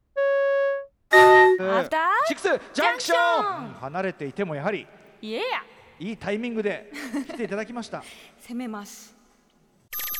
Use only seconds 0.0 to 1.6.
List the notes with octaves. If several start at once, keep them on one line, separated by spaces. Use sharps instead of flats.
C#5
F#4 D#5 A5 A#6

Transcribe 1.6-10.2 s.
アフターシックスジャンクション。離れていてもやはり。いやいいタイミングで来ていただきました。攻めます。